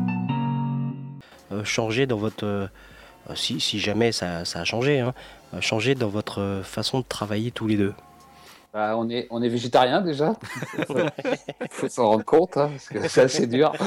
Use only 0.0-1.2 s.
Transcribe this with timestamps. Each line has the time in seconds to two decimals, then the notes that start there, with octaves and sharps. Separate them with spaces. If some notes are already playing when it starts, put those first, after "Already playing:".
Already playing: A#2 F#3 B3
0.08 A5
0.29 C#3 F#3 A#3 C#4 A#5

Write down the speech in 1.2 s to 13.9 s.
euh, changé dans votre, si, si jamais ça, ça a changé, hein, changé dans votre euh, façon de travailler tous les deux? Bah, on est on est végétarien déjà. faut s'en rendre compte hein, parce que c'est assez dur.